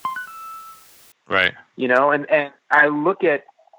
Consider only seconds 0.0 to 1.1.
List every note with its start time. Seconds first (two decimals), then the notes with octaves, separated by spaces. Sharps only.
0.05 C6
0.16 F#6
0.27 E6